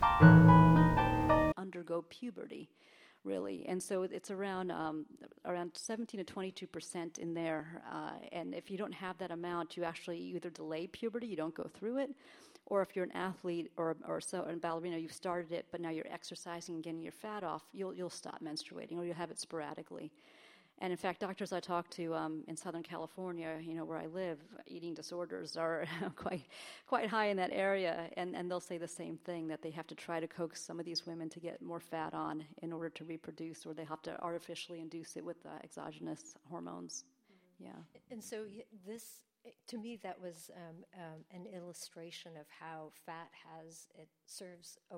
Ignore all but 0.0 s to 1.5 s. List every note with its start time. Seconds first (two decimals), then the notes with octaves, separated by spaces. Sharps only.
0.02 F5 G5 A5 A#5 C6 D6
0.20 D#1 A2 E3 D#4 C#5 F#6
0.48 G#5 B5
0.76 D#4
0.97 G4 C5 G5 A5
1.29 D5 D#5 A#5 D6 A#6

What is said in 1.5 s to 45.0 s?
undergo puberty really. And so it's around um, around 17 to 22 percent in there. Uh, and if you don't have that amount, you actually either delay puberty, you don't go through it, or if you're an athlete or or so a ballerina, you've started it, but now you're exercising and getting your fat off, you'll you'll stop menstruating, or you'll have it sporadically. And in fact, doctors I talk to um, in Southern California, you know, where I live, eating disorders are quite quite high in that area, and, and they'll say the same thing that they have to try to coax some of these women to get more fat on in order to reproduce, or they have to artificially induce it with uh, exogenous hormones. Mm-hmm. Yeah. And so this, to me, that was um, um, an illustration of how fat has it serves a